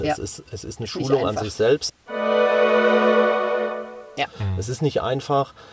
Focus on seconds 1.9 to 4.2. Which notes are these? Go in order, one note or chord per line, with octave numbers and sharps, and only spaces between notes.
A3 F#4 B4 D5 D#5 F#5